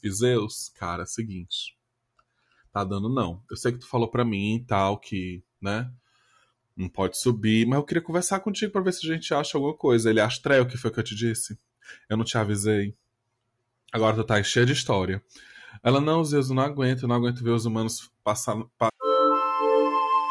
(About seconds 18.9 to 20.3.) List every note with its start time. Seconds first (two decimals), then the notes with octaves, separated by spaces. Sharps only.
19.01 D4 F4 A4 C5 C6 E6
19.30 A5 C6
19.59 D4 F4 A4 C5